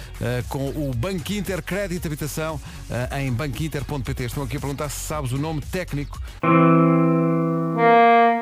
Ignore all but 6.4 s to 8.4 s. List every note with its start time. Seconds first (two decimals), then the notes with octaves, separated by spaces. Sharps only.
6.43 E3 C4
7.75 A#3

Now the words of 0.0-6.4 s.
eh, com o Banco Inter Crédito Habitação eh, em banquinter.pt. Estão aqui a perguntar se sabes o nome técnico